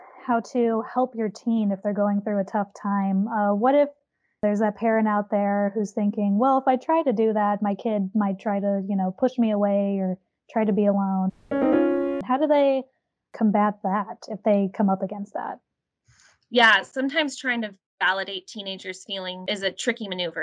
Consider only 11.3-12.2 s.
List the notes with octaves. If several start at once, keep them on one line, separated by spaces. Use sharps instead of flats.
C#4
C4 D#4
C#4 F4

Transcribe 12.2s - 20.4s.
How do they combat that if they come up against that? Yeah, sometimes trying to validate teenagers' feeling is a tricky maneuver.